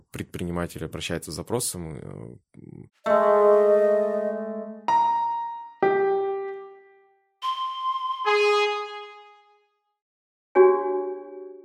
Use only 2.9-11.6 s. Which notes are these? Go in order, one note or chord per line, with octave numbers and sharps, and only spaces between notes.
G#3 A3 D#5
A#5
G4
C6
G#4
D4 F#4 G4 C#5 G#5